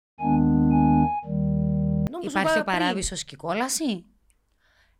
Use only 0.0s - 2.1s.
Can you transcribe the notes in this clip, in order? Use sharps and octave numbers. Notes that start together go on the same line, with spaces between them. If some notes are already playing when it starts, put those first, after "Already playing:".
D#2 D#3 G#3 B3 D4 G#5
G#5
D#2 D#3 G3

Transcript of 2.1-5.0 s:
Υπάρχει ο παράδεισος και η κόλαση;